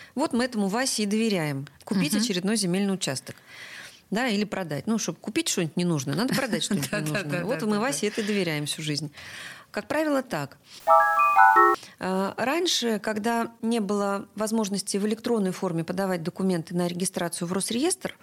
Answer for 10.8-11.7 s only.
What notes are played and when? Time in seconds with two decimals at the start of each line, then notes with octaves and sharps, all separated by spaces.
10.87 E5 G#5 A#5 D6 E6
11.00 G#6
11.17 D6 D#7
11.36 G5 A5 B5 E6 F#6
11.56 F4 G#4 C#6 E6 A#6